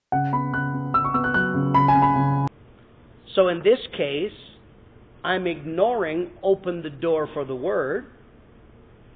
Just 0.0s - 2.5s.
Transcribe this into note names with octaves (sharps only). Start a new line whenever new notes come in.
C#3 F#5
B3 B5
C#3 F#6
B3
C#3 E6
C#6
B3 E6
F#6
F#3 F#6
C#3
C#3 B5
G#5
C#3
B5
C#3